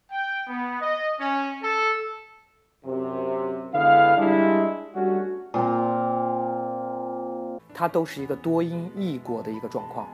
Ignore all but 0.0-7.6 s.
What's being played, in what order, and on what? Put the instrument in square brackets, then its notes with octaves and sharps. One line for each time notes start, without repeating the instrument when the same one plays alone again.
[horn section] G5
B3
D#5
C#4
A4
[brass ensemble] F#2 C3
D3 G#3 B3 E4 F5
G3 G#3 D4 E4
G3 A3 C#4 D4 F#4
[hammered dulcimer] A#2 C4 F4 A#5